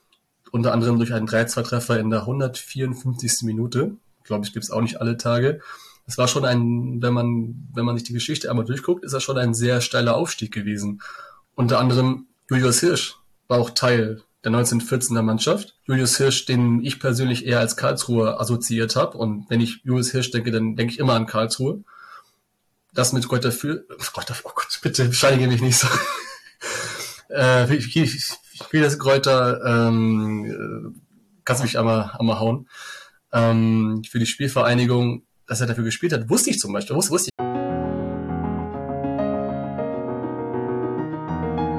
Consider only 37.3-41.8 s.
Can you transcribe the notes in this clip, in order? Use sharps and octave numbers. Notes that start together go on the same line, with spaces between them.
B2 F#5
C#4
E2
G#3
B2
C#4
E2
G#3
G#3
C#3
C#3
C#4
G#3 D#5
C#3
C#3
C#4
A#3 D#5
B2
B2
D#4
A#3
B2
B2
D#4
D#3 A#5
D#4
E2 A#5
A#3
D#3 G#5